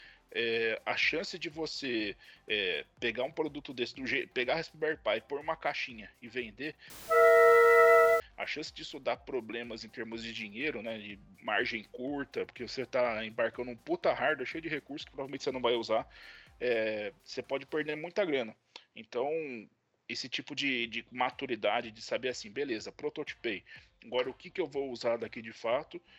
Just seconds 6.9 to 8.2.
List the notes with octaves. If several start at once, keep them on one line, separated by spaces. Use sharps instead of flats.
A#4 E5